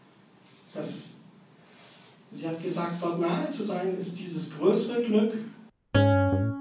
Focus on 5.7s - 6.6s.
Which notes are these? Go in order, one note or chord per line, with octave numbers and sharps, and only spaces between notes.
G#2 C#4
G2
G2
A2